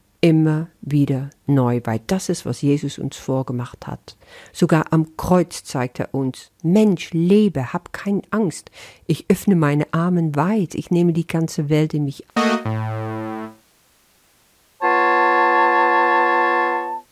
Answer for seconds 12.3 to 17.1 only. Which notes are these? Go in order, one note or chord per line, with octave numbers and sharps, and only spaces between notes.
A3 A#3 F#4 D#5
A2
B3 F4 C#5 A5